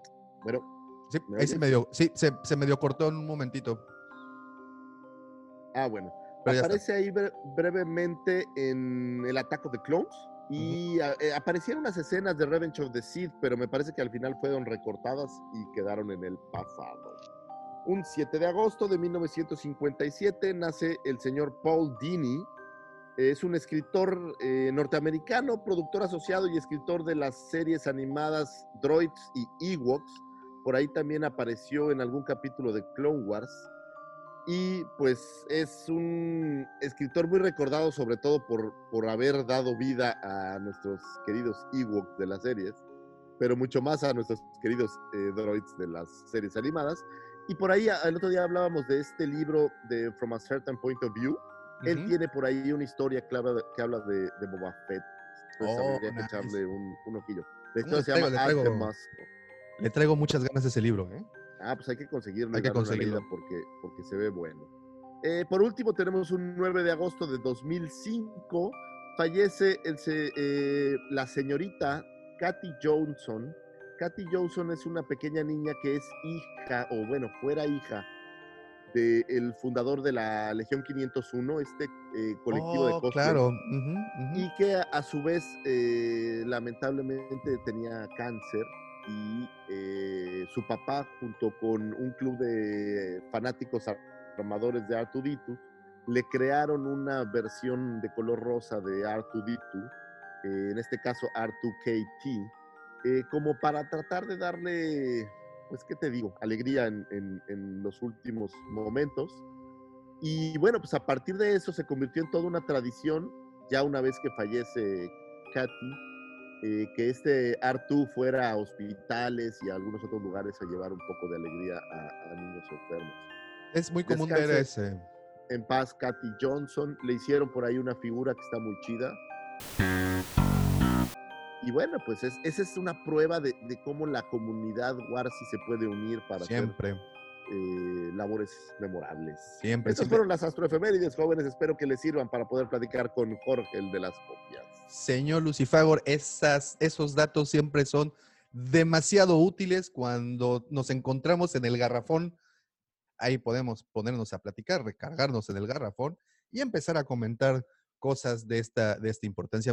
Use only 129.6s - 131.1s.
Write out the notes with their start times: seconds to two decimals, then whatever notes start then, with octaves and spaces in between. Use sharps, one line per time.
129.79 F#2
130.37 F#1
130.81 B1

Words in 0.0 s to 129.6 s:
bueno, Sí, ¿Me ahí se medio, sí, se, se medio cortó en un momentito. ah bueno, Pero aparece ahí bre- brevemente en el of the Clones. Y eh, aparecieron unas escenas de Revenge of the Sith, pero me parece que al final fueron recortadas y quedaron en el pasado. Un 7 de agosto de 1957 nace el señor Paul Dini. Es un escritor eh, norteamericano, productor asociado y escritor de las series animadas Droids y Ewoks. Por ahí también apareció en algún capítulo de Clone Wars. Y pues es un escritor muy recordado sobre todo por, por haber dado vida a nuestros queridos Ewoks de las series, pero mucho más a nuestros queridos eh, droids de las series animadas. Y por ahí el otro día hablábamos de este libro de From a Certain Point of View. Él Ujú. tiene por ahí una historia de, que habla de, de Boba Fett. Entonces Oh, habría que nice. echarle un, un ojillo. De ¿Cómo hecho se llama Le Le traigo muchas ganas a ese libro, ¿eh? Ah, pues hay que conseguirlo. Hay que conseguirlo. Porque, porque se ve bueno. Eh, por último, tenemos un 9 de agosto de 2005. Fallece el eh, la señorita Kathy Johnson. Kathy Johnson es una pequeña niña que es hija, o bueno, fuera hija del fundador de la Legión 501, este eh, colectivo de Oh, cosplay claro. ujú. y que a, a su vez eh, lamentablemente tenía cáncer y eh, su papá junto con un club de fanáticos armadores de Artuditu le crearon una versión de color rosa de Artuditu, eh, en este caso R2KT, eh, como para tratar de darle, pues, ¿qué te digo? Alegría en, en- en los últimos momentos. Y bueno, pues a partir de eso se convirtió en toda una tradición, ya una vez que fallece Katy, eh, que este Artu fuera a hospitales y a algunos otros lugares a llevar un poco de alegría a, a niños enfermos. Es muy común ver ese. En paz, Katy Johnson, le hicieron por ahí una figura que está muy chida.